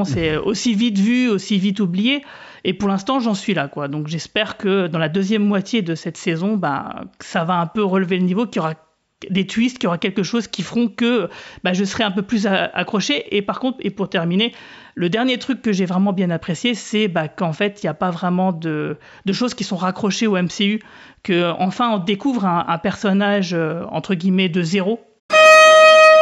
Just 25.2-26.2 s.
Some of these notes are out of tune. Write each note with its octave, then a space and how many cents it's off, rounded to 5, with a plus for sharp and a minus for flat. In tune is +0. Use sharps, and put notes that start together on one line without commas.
D#5 +20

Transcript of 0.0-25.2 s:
C'est aussi vite vu, aussi vite oublié. Et pour l'instant, j'en suis là, quoi. Donc j'espère que dans la deuxième moitié de cette saison, bah, ça va un peu relever le niveau, qu'il y aura des twists, qu'il y aura quelque chose qui feront que bah, je serai un peu plus accroché. Et par contre, et pour terminer, le dernier truc que j'ai vraiment bien apprécié, c'est bah, qu'en fait, il n'y a pas vraiment de, choses qui sont raccrochées au MCU, que enfin on découvre un, un personnage euh, entre guillemets de zéro.